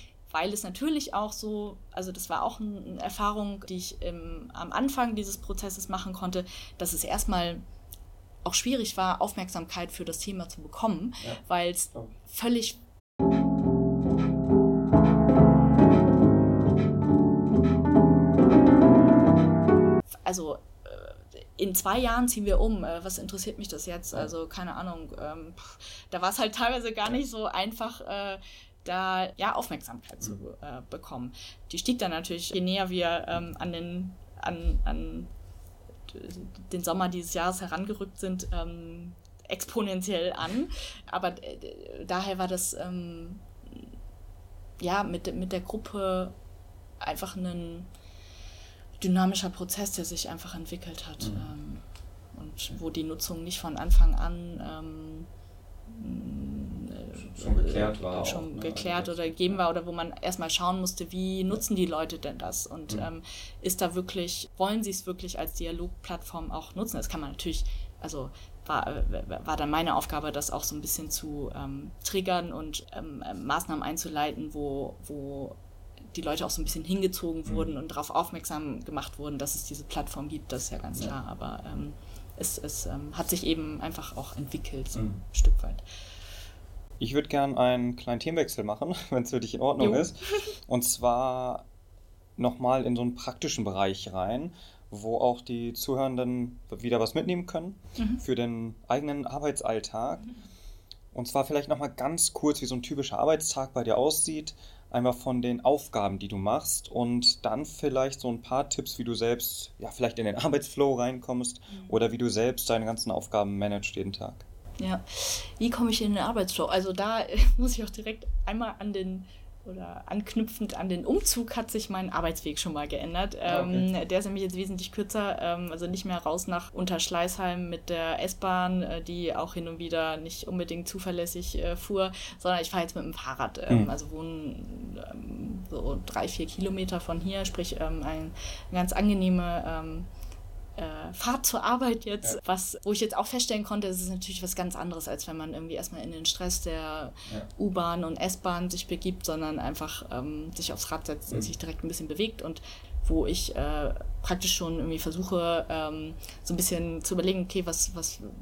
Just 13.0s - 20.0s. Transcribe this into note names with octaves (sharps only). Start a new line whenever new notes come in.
C2 C3 F3 A3 C#4
C2 C3 F3 A3
C2 C3 E3 G#3 C4
C2 C3 E3 G#3
C#2 C#3 E3 A3
C4
C#2 C#3 E3 A3 C#4
G#2 D#3 F#3 A3 C#4 D#4
C#4
C4
G#2 D#3 F#3 A3 C4
G2 D3 F#3 A3
D4
G2 D3 F#3 A3 C#4
E2 C3 E3 G#3
D4
E2 C3 E3 G#3 C#4
C2 B2 F#3 A#3 C4
C#4 D#4
C4 D4
C2 B2 F#3 A#3 E4
D#4
D4 E4
G2 E3 G3 A#3
G2 E3 G3 A#3 F#4 G#4